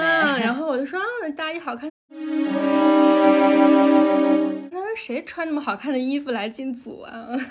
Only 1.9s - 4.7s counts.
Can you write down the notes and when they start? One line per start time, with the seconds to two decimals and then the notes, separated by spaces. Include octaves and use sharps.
2.09 C#4 D#4
2.48 G3